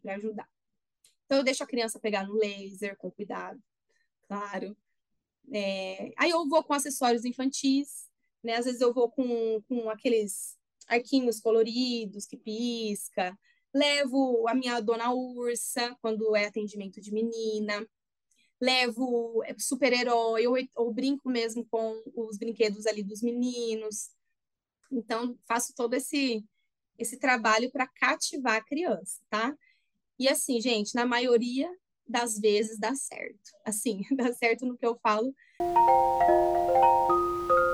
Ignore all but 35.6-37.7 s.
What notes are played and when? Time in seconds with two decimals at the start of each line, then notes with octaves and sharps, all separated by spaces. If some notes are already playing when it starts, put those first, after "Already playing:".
Already playing: F4 F5
35.76 A#5
35.87 C5 G5
36.21 F5
36.28 F4 D#5
36.55 F5
36.68 C5
36.75 G5
36.83 A#5
37.09 F4 D#6
37.50 C5 D#6
37.57 F6